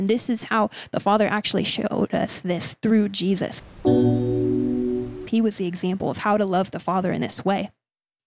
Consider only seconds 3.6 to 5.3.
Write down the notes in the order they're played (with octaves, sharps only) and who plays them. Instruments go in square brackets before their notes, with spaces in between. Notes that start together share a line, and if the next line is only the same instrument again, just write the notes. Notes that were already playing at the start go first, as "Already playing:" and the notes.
[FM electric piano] A#2 B3 D4 F#4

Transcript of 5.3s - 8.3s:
He was the example of how to love the Father in this way.